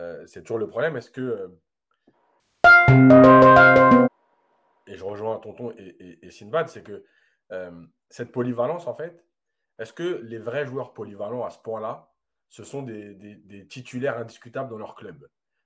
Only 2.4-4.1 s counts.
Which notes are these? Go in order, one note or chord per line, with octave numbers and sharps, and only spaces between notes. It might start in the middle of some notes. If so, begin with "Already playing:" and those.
F5
C3
D#5
C5
C5
F5
C5
B3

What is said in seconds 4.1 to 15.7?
et je rejoins Tonton et, Sinbad, c'est que cette polyvalence, en fait, est-ce que les vrais joueurs polyvalents à ce point-là, ce sont des, titulaires indiscutables dans leur club